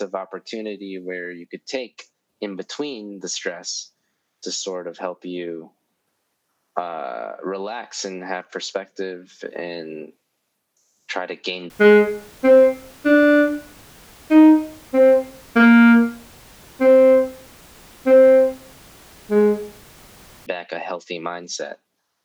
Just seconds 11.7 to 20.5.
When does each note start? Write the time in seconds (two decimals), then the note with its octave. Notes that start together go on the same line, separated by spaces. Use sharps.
11.80 G#3
12.44 C4
13.05 D4
14.31 D#4
14.94 C4
15.56 A#3
16.81 C4
18.06 C4
19.31 G#3